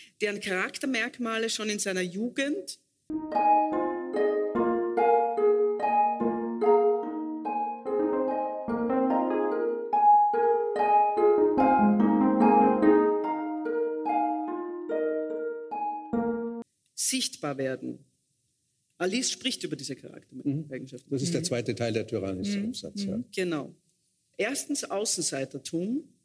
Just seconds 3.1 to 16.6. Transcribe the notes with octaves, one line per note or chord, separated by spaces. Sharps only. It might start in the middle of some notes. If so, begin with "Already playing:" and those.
Already playing: D#4
D#5 G#5
C4 F4
G#4 D#5
A#3 F4
A#4 F5 G#5
G#4
D#5 G#5
A#3 F4
G#4 F5 A#5
D#4
C5 G#5
C4 G#4
D#4
C4
D#5 G#5
A#3 A#4
C4
F4 D#5 A#5
G#4
A#4
G#5
G#4 A#4
D#5 G#5
F4 G#4
D#4
C4 C5 F5 G#5
G#3
A#3 D#4
C4
A#3 G#4 C5 G#5
C4
D#4 G#4
F5 A#5
A#4
F5 G#5
F4
A#4 D#5
A#4
G#5
A#3 A#4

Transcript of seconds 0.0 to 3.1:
deren Charaktermerkmale schon in seiner Jugend